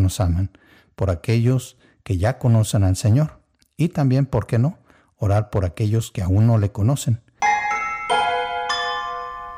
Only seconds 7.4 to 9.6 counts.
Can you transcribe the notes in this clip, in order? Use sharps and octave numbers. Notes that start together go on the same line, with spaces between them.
G#5 A#6 C7
E6 C#7
B4 F5 G#5 G7
C6 D6 A6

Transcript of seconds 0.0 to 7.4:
nos aman, por aquellos que ya conocen al Señor y también, ¿por qué no?, orar por aquellos que aún no le conocen,